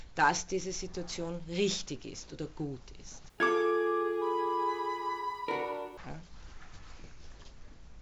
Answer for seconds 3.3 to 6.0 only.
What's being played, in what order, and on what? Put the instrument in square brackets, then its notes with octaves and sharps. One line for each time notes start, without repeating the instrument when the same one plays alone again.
[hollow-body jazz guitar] F4 A4 [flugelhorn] G#4 [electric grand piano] D6 G#6
[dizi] B5
[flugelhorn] D4 [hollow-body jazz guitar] F#4 A#4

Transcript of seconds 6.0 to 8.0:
Ja.